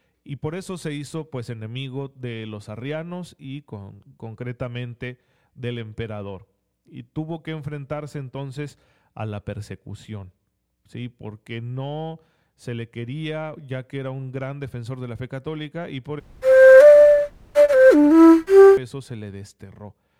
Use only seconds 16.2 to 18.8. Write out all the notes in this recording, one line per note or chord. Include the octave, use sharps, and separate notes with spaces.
C5
D5
D5
D5
C5
D4
E4
G4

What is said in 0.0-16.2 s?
y por eso se hizo pues enemigo de los arrianos y con, concretamente del emperador y tuvo que enfrentarse entonces a la persecución, ¿sí? Porque no se le quería ya que era un gran defensor de la fe católica y por